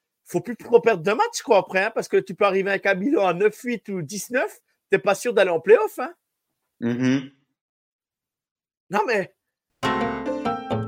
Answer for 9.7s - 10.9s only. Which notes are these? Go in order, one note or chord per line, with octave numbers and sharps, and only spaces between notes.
C#2 A3 C4 F#4 A#6
A#3
D4 C5
A#3 G5 E6
E2 A2